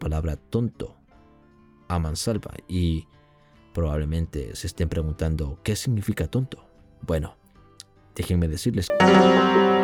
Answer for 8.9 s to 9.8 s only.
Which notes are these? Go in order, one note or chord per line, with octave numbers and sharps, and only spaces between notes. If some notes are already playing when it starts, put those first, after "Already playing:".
Already playing: D5
F#3 C4
G3
F#3 C4
C5
G3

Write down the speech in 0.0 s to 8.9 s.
palabra tonto a mansalva y probablemente se estén preguntando qué significa tonto. Bueno, déjenme decirles